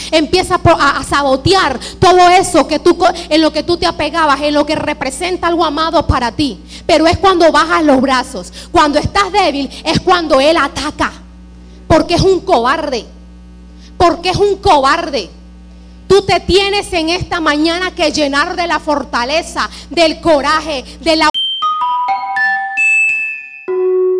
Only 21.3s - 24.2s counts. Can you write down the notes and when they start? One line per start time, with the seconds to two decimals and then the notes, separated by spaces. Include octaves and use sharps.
21.34 G7
21.62 D#6
21.81 B5
22.08 G5
22.36 A6
22.77 E7
23.09 D#7
23.68 F#4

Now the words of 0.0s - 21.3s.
Empieza a, sabotear todo eso que tú, en lo que tú te apegabas, en lo que representa algo amado para ti. Pero es cuando bajas los brazos, cuando estás débil, es cuando Él ataca. Porque es un cobarde. Porque es un cobarde. Tú te tienes en esta mañana que llenar de la fortaleza, del coraje, de la